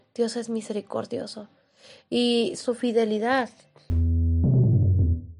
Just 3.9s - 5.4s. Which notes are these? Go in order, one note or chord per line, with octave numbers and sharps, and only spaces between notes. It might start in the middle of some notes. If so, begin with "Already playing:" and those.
Already playing: E2
C3
B2
A2
G2
F#2
E2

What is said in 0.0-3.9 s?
Dios es misericordioso y su fidelidad